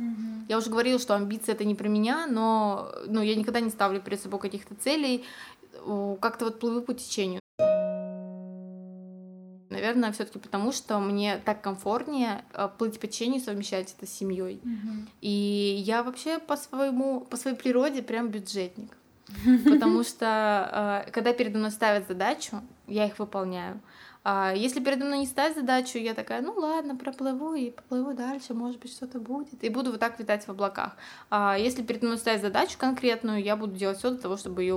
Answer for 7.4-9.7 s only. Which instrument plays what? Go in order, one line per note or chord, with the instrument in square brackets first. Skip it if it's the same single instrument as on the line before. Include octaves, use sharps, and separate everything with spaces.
[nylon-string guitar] F#3 D#5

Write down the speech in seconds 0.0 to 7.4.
Mm-hmm. Я уже говорила, что амбиции это не про меня, но ну, я никогда не ставлю перед собой каких-то целей, как-то вот плыву по течению.